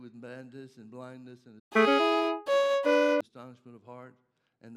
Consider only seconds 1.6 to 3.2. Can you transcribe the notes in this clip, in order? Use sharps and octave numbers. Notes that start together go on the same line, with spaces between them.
A3 G#4
C#4
E4
C#5
D4 B4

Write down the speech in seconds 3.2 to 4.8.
astonishment of heart, and